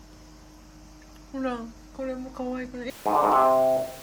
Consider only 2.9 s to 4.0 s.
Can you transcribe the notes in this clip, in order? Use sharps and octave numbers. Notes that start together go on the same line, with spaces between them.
G#2
D3
G#2
C3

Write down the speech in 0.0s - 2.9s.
ほらこれも可愛くない？